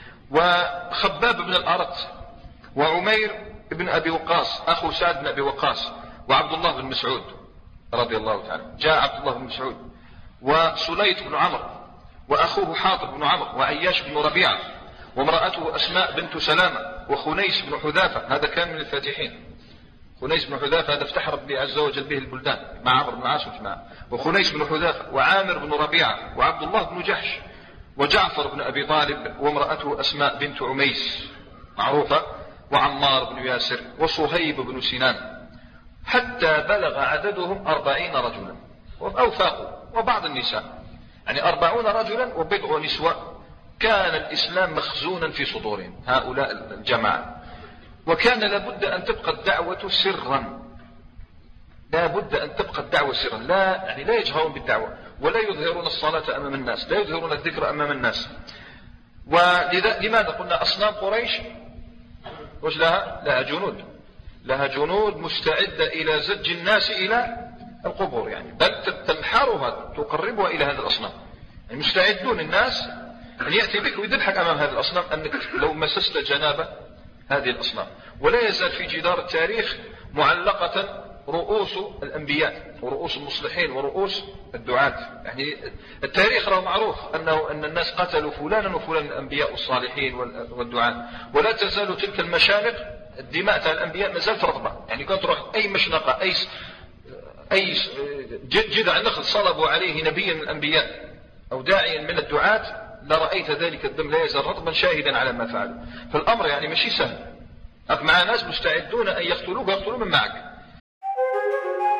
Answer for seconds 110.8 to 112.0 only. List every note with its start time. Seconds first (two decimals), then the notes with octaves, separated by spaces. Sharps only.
111.03 G5
111.16 C5
111.33 G#4
111.50 C#5
111.63 F#4
111.78 G#5